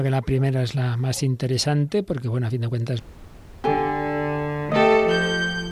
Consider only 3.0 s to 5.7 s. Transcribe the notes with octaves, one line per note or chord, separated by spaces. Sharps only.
D3 G4 A4 G#5
A3 G4 A4 D#5
F3 G6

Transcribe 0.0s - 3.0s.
que la primera es la más interesante porque bueno, a fin de cuentas